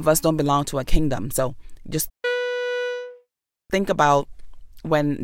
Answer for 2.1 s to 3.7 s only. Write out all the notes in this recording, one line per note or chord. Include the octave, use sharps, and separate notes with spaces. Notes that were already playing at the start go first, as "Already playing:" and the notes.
B4